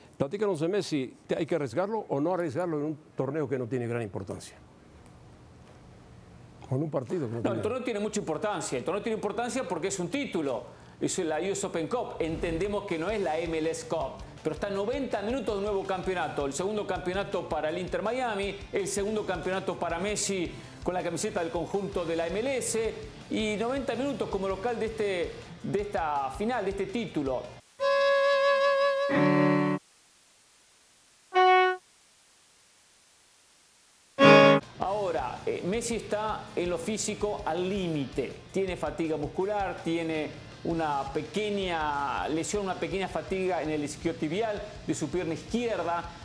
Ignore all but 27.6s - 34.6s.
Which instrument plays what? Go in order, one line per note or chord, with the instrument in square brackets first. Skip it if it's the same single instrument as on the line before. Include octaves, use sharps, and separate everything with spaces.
[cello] C5 [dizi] C#5
[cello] D3 F#3
[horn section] F#4
[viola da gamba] D#3 G#3 C#4 [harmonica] C#5